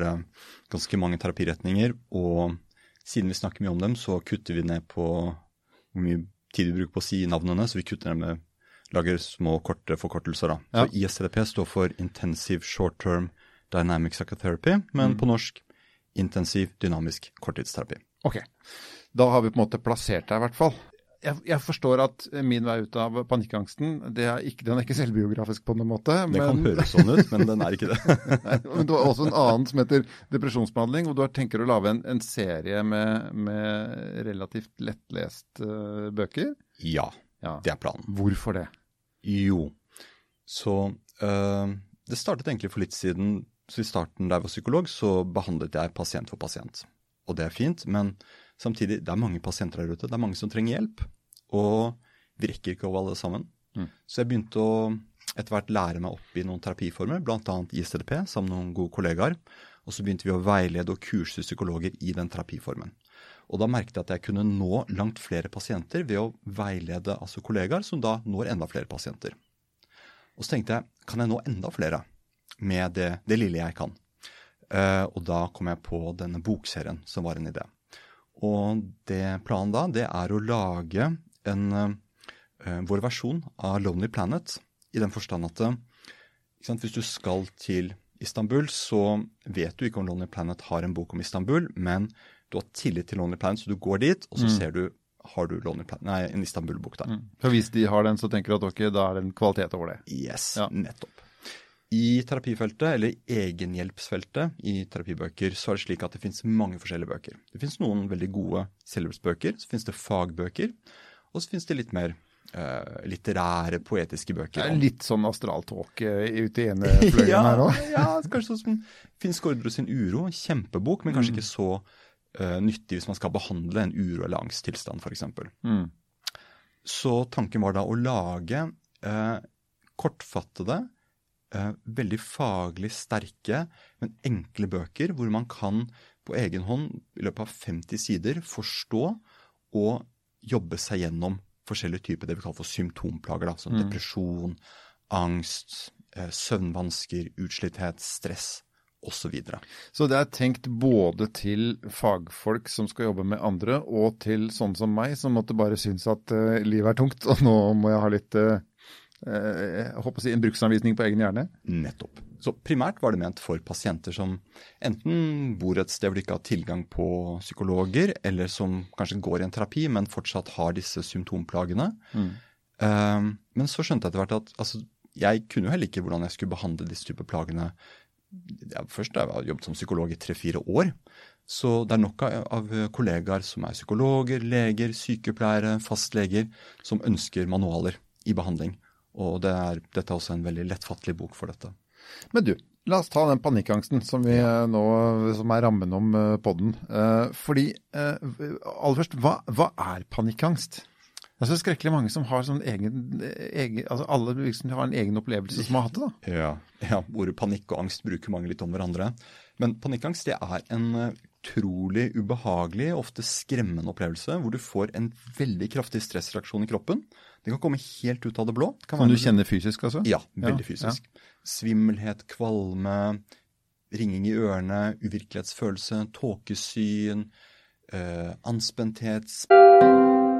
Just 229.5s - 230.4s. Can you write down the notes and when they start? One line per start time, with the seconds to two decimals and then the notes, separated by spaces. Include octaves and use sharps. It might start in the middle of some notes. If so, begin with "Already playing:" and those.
Already playing: G4 B4 F5
229.81 C4